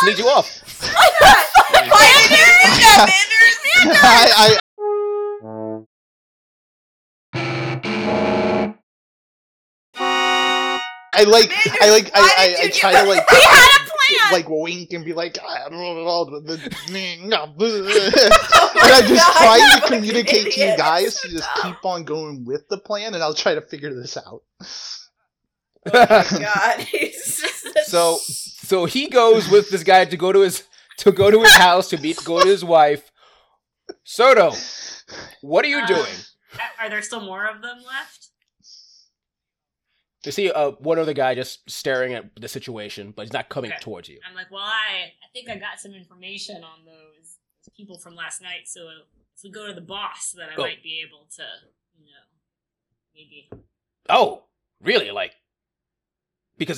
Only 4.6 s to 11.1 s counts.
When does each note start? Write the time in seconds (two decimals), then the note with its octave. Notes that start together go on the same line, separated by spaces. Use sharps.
4.80 G#4
5.43 A2
7.35 C3 E4 F4
7.85 G#3 A3 F4
8.05 F#2 B2
10.00 C4 F#4 F#5 A#5 D#6